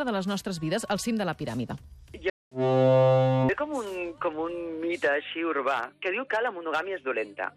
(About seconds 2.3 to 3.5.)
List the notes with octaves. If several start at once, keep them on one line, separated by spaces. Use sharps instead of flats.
C3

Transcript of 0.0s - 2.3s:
de les nostres vides, al cim de la piràmide. Hi